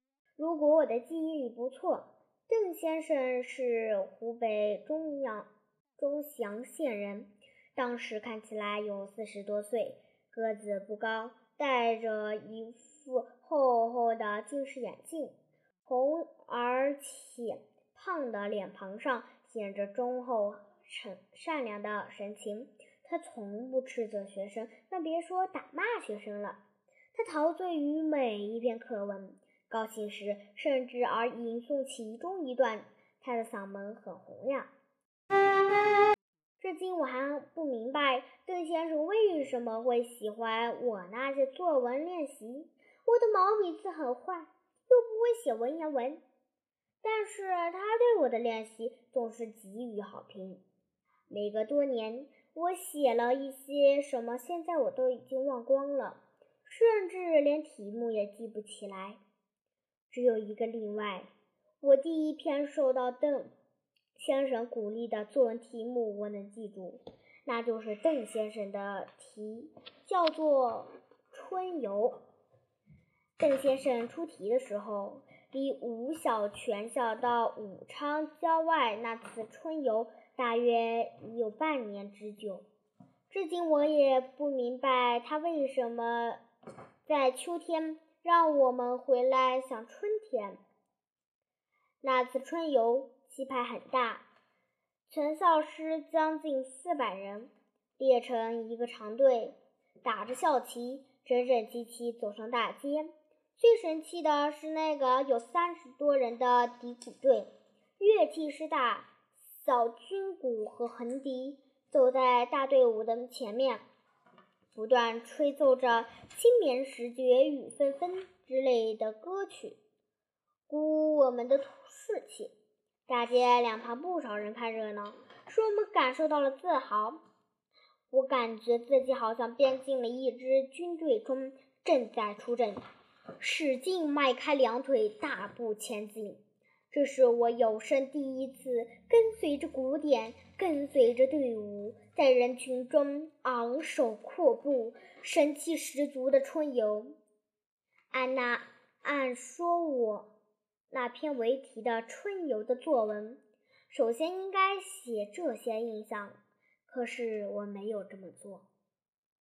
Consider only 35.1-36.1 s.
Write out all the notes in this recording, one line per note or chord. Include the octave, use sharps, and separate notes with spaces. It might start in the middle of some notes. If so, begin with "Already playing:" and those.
G4
G#4